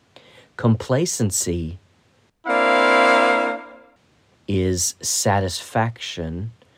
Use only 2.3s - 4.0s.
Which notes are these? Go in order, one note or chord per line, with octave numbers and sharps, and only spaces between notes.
A#3 C4 D4 E4 F5